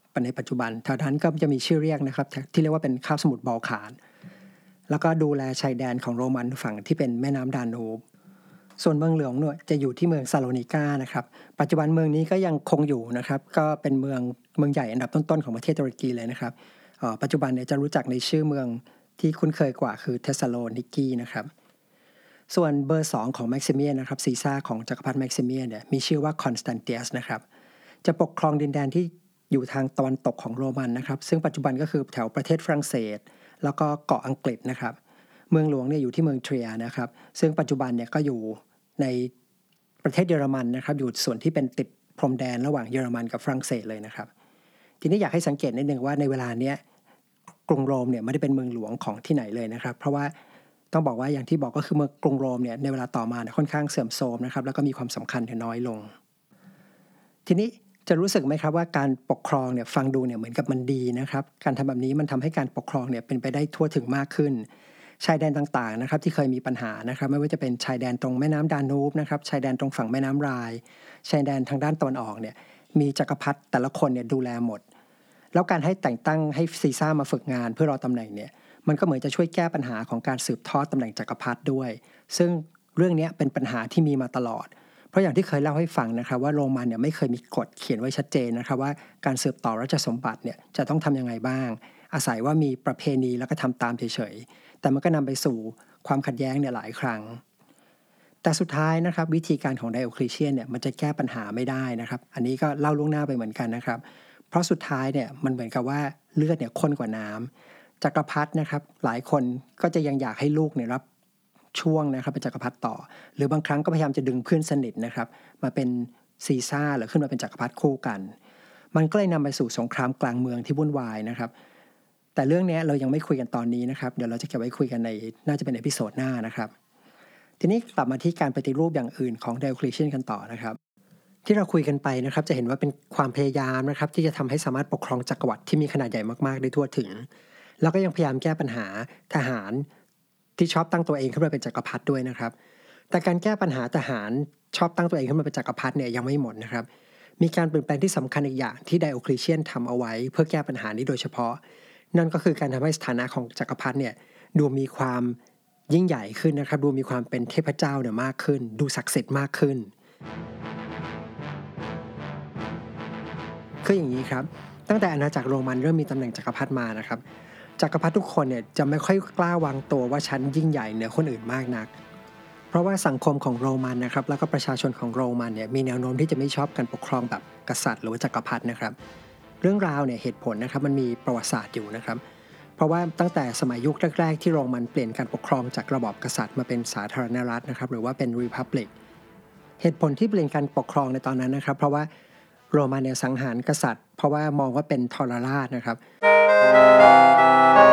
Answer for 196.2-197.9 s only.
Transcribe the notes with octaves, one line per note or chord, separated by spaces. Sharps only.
G#3 A#4
C5
C3
E5
E3 F5
C3 E5
G#3 C#5